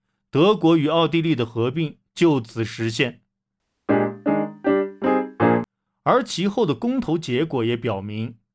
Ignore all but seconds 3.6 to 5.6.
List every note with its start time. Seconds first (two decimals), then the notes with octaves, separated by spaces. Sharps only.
3.89 A#2 G#3 D4 G4
4.26 D#3 G#3 D4
4.64 G3 D4 G4
5.02 G3 C4 D#4 G#4
5.40 A#2 F3 A#3 D4 G#4